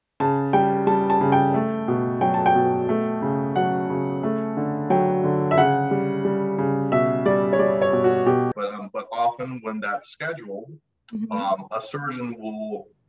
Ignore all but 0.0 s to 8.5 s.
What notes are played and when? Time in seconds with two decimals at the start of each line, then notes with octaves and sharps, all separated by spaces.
0.20 C#3 A5
0.53 G3 G5
0.87 G3 A5
1.10 A5
1.21 C#3
1.32 G5
1.54 A3
1.88 B2
2.21 F#3 G5
2.34 A5
2.46 G5
2.55 B2
2.89 A3
3.22 C#3
3.56 F#3 F#5
3.90 C#3
4.23 A3
4.57 D3
4.90 F#3 G5
5.24 D3
5.51 E5
5.57 C#3 F#5
5.91 G3
6.25 G3
6.58 C#3
6.92 B2 E5
7.25 G3 D5
7.53 C#5
7.59 G3 D5
7.82 C#5
7.93 B2
8.04 F#4
8.26 B2 G4